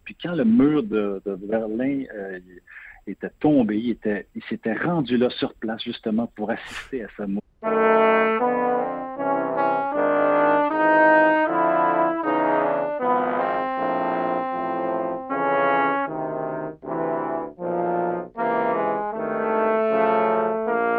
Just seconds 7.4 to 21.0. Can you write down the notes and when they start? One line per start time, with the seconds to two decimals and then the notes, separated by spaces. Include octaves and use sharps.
7.64 F#2 D#3 A3
8.40 F2 D3 F3 B3
8.78 C4
9.16 C2 C3 E3 C#4
9.55 C#4
9.93 G#1 G#2 D#3 D4
10.70 G#1 G#2 E3 D#4
11.46 F2 D3 F3 E4
12.24 E2 C#3 E3 D#4
12.63 D4
13.00 G#1 G#2 F3 B3
13.39 C4
13.77 A#1 A2 F3
14.53 A1 A2 F3
15.30 F2 C#3 E3 C#4
16.07 D2 C3 D#3
16.84 D2 C3 E3
17.60 B1 A#2 F3
18.37 C#2 C3 E3 A#3
18.75 G#3
19.13 G#1 G2 D#3 A3
19.90 F#2 C#3 F3
20.67 A#1 A#3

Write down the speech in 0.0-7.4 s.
Puis quand le mur de, Berlin euh, était tombé, il, était, il s'était rendu là sur place justement pour assister à ce